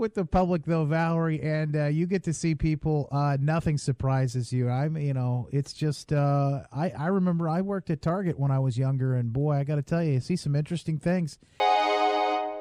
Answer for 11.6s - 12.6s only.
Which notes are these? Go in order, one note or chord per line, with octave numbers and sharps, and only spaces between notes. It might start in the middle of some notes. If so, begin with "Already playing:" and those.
Already playing: D#4 G#4 C5 D#5 F#5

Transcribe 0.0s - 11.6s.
with the public though, Valerie, and uh, you get to see people, uh, nothing surprises you. I'm, you know, it's just. Uh, I I remember I worked at Target when I was younger, and boy, I got to tell you, you see some interesting things.